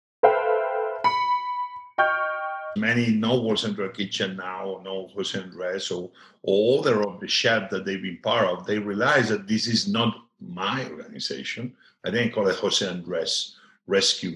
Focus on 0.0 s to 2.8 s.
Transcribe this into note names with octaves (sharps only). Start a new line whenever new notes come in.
A4 B4 C5 E5 F5 G5
B5 C#7
D#5 G5 C#6 F6 G6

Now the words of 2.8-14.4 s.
many know World Central Kitchen now, know Jose Andres, or, or other of the chefs that they've been part of, they realize that this is not my organization. I didn't call it Jose Andres Rescue